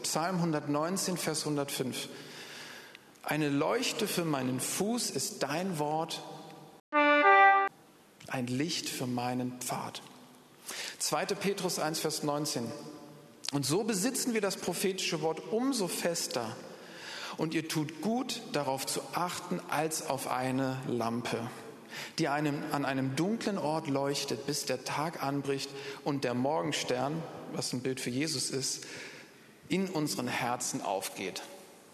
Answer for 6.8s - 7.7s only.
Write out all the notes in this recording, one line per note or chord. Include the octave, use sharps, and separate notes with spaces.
D4
G4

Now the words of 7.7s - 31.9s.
ein Licht für meinen Pfad. 2. Petrus 1, Vers 19. Und so besitzen wir das prophetische Wort umso fester. Und ihr tut gut, darauf zu achten, als auf eine Lampe die einem, an einem dunklen Ort leuchtet, bis der Tag anbricht und der Morgenstern, was ein Bild für Jesus ist, in unseren Herzen aufgeht.